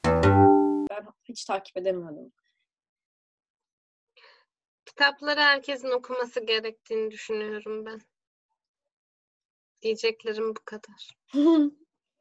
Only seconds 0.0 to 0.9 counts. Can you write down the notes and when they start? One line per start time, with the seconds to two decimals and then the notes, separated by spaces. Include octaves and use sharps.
0.04 E2
0.23 G2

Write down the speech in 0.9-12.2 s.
Ben hiç takip edemedim. Kitapları herkesin okuması gerektiğini düşünüyorum ben. Diyeceklerim bu kadar.